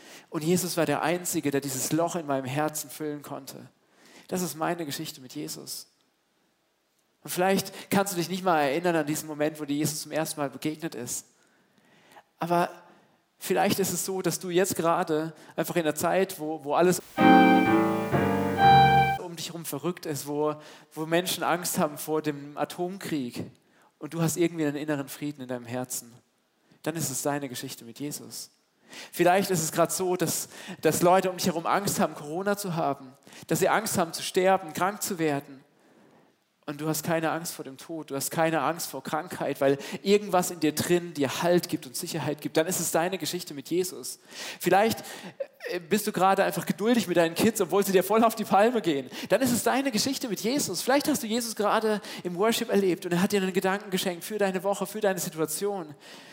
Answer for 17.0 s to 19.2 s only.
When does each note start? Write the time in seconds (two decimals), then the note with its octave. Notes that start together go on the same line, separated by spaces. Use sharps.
17.18 A2 F#3 A3 C4 D#4 G5
17.65 A2 E3 G3
18.12 G2 D3 F3 A#3 C#4
18.59 D2 C#3 F#3 A#3 G5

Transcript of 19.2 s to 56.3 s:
um dich herum verrückt ist, wo, wo Menschen Angst haben vor dem Atomkrieg und du hast irgendwie einen inneren Frieden in deinem Herzen dann ist es deine Geschichte mit Jesus. Vielleicht ist es gerade so, dass, dass Leute um dich herum Angst haben, Corona zu haben, dass sie Angst haben zu sterben, krank zu werden. und du hast keine Angst vor dem Tod, du hast keine Angst vor Krankheit, weil irgendwas in dir drin dir Halt gibt und Sicherheit gibt, dann ist es deine Geschichte mit Jesus. Vielleicht äh, bist du gerade einfach geduldig mit deinen Kids, obwohl sie dir voll auf die Palme gehen. Dann ist es deine Geschichte mit Jesus. Vielleicht hast du Jesus gerade im Worship erlebt und er hat dir einen Gedanken geschenkt für deine Woche, für deine Situation.